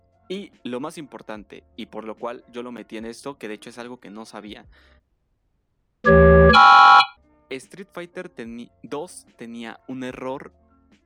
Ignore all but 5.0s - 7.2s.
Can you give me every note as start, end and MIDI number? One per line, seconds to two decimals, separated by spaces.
6.06 6.49 38
6.06 6.49 52
6.06 6.49 67
6.06 6.49 73
6.53 6.99 79
6.53 6.99 80
6.53 6.99 83
6.53 6.99 85
6.53 6.99 88
6.53 6.99 89